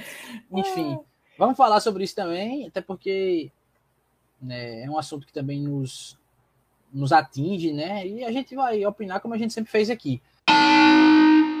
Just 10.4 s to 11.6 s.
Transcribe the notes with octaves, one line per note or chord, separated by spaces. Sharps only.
D#4 A5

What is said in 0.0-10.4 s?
Enfim, vamos falar sobre isso também, até porque né, é um assunto que também nos, nos atinge, né? E a gente vai opinar como a gente sempre fez aqui.